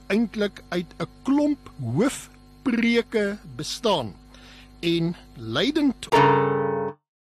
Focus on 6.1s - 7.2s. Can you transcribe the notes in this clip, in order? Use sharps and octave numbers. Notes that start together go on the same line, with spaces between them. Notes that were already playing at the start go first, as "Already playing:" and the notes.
G2 C#3 G3 A4 A#4 A#5